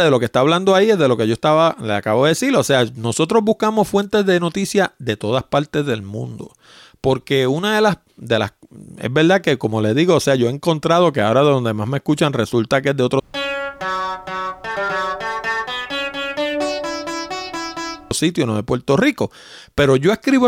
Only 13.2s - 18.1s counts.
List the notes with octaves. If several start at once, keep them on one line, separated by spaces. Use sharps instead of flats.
C#4
F#3
F#3
A3
G3
F#3
A3
A3
B3
C#4
C#4
D4
F#4
E4
E4
F#4
E4
E4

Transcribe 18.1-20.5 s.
sitio, no de Puerto Rico. Pero yo escribo